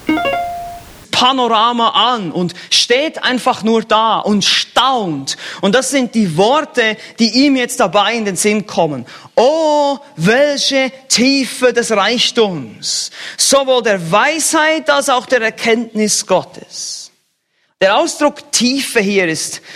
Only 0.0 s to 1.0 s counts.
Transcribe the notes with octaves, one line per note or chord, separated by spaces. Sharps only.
D#4
F5
C#5
F5